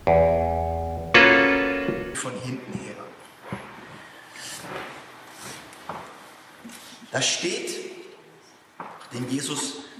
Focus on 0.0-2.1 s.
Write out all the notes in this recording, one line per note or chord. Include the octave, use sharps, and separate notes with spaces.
E2
A#3 C#4 F4 F#4 A4 B4